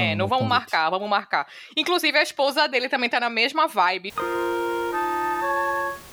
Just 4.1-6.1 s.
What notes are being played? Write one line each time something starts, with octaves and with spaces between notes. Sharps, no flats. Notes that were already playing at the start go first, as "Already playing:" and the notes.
F4 A#4 C5 D#6
D#4 A5
C#5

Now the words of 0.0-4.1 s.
É, não vamos convite. marcar, vamos marcar. Inclusive, a esposa dele também tá na mesma vibe.